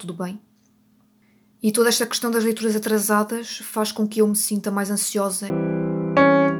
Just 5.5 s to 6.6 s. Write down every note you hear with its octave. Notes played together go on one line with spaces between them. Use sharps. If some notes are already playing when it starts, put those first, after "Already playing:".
Already playing: E3 G3 C4
C#4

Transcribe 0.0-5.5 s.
tudo bem. E toda esta questão das leituras atrasadas faz com que eu me sinta mais ansiosa